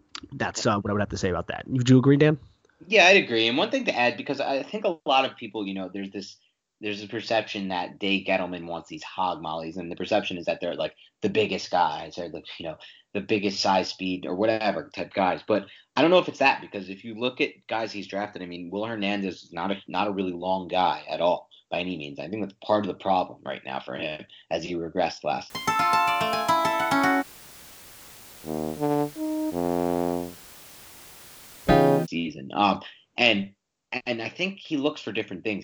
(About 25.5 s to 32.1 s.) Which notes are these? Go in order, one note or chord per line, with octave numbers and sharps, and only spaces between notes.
C6
A4
F4
A5
D5
A3
G#5
E4
A4
F#5
C#4
F#4
D#2
D3
D#4
F2
C#3 E3 B3 D#4 F4 G4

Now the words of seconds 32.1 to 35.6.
season. Um, and and I think he looks for different things.